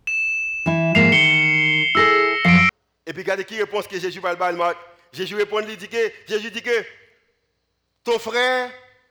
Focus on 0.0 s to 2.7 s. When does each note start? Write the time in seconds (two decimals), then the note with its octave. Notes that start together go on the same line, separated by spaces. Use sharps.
0.07 E7
0.66 E3 E4
0.95 G#2 F3 A#3 C7 F7
1.12 D#3 C#7 G7
1.95 E4 G#4 A4 E6 A#6 C7
2.45 F#2 F3 F5 C7 D7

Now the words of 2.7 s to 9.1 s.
Et puis regardez qui répond que Jésus va le Jésus répond, il dit que, Jésus dit que ton frère